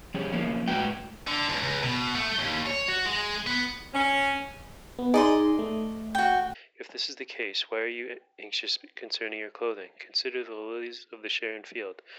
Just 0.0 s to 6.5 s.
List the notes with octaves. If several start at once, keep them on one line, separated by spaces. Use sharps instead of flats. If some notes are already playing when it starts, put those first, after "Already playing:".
F3 G3 C#4 G#4
F3 A#3 C#4
A2 G#3 F#4 B4 G5
D3
C#2
C#2
B2
A3
D#2
C#5
F#4
G#3
B3
C#4
B3
D#4 G#4 D5 D#5 C6
A3
F#4 G5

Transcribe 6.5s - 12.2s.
If this is the case, why are you anxious concerning your clothing? Consider the lilies of the Sharon field,